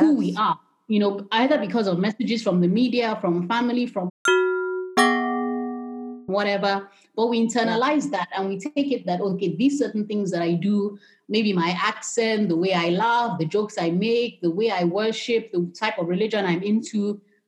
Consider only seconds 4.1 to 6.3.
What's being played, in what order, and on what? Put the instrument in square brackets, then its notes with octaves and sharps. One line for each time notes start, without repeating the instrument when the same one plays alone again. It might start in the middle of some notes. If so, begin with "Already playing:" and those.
[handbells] F#4 F6
B3 G#4 F#5 G5 D6 A#6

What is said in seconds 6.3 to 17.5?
whatever, but we internalize that and we take it that, okay, these certain things that I do, maybe my accent, the way I laugh, the jokes I make, the way I worship, the type of religion I'm into